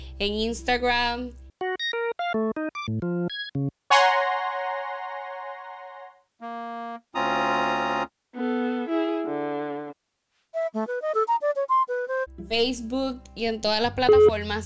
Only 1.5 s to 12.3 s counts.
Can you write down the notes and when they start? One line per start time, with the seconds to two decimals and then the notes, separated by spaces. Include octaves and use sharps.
1.61 F#4
1.80 A#6
1.93 A#4
2.19 F5
2.34 A3
2.57 D#4
2.75 D6
2.88 A2
3.02 F3
3.30 G#6
3.55 C#3
3.90 C#5 F#5 G#5 A#5 C6 A#6
6.41 A#3
7.15 D2 C4 C#4 F4 A#5 D#6
8.35 B3 A4
8.89 E4 G#4
9.26 D3
10.54 E5
10.74 A3
10.87 B4
11.02 D#5
11.15 A4
11.28 A#5
11.41 D5
11.56 C#5
11.69 C6
11.88 B4
12.08 C5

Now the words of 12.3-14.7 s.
Facebook y en todas las plataformas.